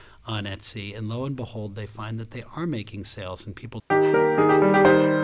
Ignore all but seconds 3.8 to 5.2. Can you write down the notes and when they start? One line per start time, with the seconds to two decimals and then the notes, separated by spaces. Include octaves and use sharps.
3.90 D#3 G4
4.13 A#3 A#4
4.38 D#3 G#4
4.49 G4
4.62 G3
4.74 G4
4.85 D#3 C5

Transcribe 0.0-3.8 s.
on Etsy, and lo and behold, they find that they are making sales and people